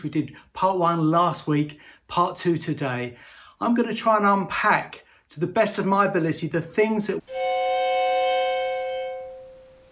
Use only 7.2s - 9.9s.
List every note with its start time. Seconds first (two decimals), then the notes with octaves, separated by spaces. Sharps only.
7.30 C5 F#5